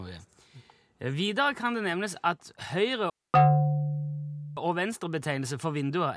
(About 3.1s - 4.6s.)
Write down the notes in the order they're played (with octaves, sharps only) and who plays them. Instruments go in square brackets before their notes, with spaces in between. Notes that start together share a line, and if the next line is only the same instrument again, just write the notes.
[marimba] D3 F#5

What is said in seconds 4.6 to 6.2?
og venstrebetegnelse for vinduer